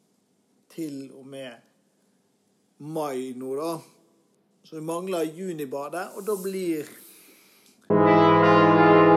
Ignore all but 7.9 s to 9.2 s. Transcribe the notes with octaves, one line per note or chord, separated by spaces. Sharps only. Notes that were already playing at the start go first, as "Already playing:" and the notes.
Already playing: G#2 E3 G#3
E4
F4
F4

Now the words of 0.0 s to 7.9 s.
til og med mai nå, da. Så vi mangler junibadet, og da blir